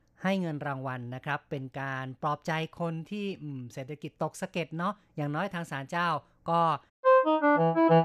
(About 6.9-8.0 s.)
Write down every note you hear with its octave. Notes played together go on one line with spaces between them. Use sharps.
C5
D#4
D4
E3
E4
E3